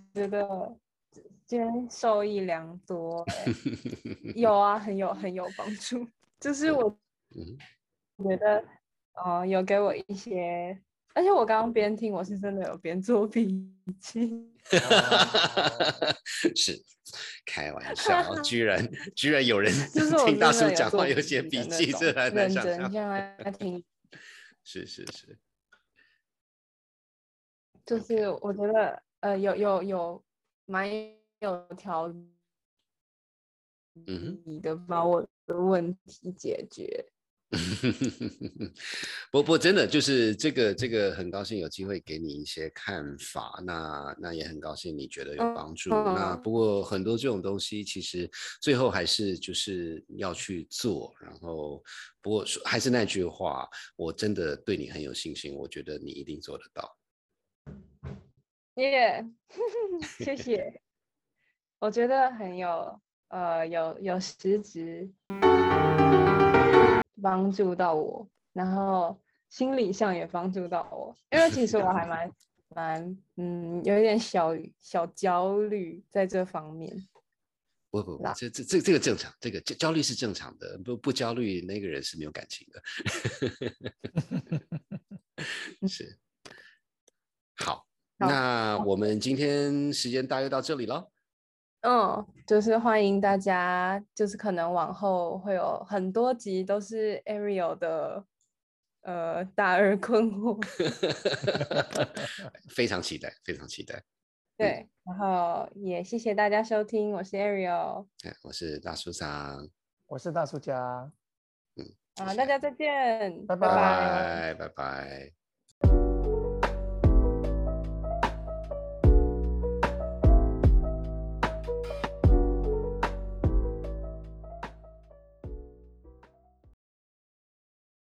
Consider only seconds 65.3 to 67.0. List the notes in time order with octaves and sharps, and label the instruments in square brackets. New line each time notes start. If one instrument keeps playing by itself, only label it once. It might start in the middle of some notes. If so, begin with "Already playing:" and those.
Already playing: [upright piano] G3
F#2 F#4 A4
D#3 G4
F#2 G4
F#4
G3 G4
G4
C2 G4 A#4
F#4 A4
A#2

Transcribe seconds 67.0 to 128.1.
帮助到我。然后心理上也帮助到我，因为其实我还蛮蛮嗯，有一点小小焦虑在这方面。不不不啦，这这这这个正常，这个焦焦虑是正常的，不不焦虑那个人是没有感情的。是，好，好那我们今天时间大约到这里了。嗯，就是欢迎大家，就是可能往后会有很多集都是 Ariel 的 呃大而困惑，非常期待，非常期待。对，然后也谢谢大家收听，我是 Ariel，哎我是大叔长，我是大叔家。嗯啊，大家再见，拜拜拜拜拜。